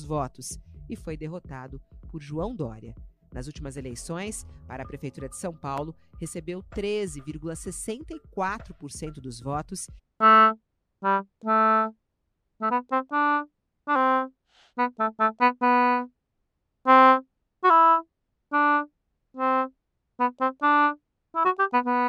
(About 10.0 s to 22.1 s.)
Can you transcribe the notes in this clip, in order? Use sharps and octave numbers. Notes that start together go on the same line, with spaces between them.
A3
G3
A3
A3
B3
C4
D4
D4
C4
B3
A3
A3
B3
B3
C4
F#4
E4
D4
C4
B3
C4
D4
E4
F#4
G4
B3
B3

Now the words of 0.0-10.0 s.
votos, e foi derrotado por João Dória. Nas últimas eleições, para a Prefeitura de São Paulo, recebeu 13,64% dos votos